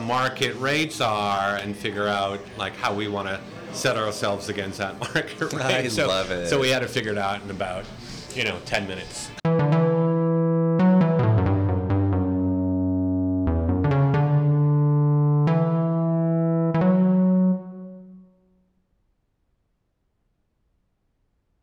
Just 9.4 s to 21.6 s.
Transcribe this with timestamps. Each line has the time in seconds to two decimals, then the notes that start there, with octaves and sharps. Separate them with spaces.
9.45 E3
9.59 D3
9.72 E3
10.79 F#3
11.01 E3
11.19 B2
11.23 A2
11.38 F#2
11.46 G2
11.68 F#2
11.90 G2
12.12 F#2
13.47 E2
13.69 F#2
13.84 D3
13.91 C#3
14.14 D3
15.47 E3
16.74 E3
16.81 F#3